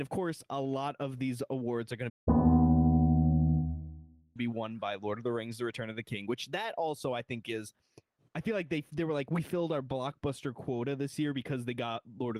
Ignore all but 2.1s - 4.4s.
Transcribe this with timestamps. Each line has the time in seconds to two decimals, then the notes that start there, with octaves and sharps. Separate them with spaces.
2.28 D#2 B3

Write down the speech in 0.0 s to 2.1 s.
of course, a lot of these awards are going to